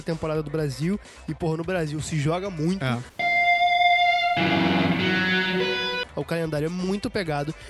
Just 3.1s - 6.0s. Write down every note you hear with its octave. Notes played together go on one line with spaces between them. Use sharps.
F5
F#2 E3
F#3
B4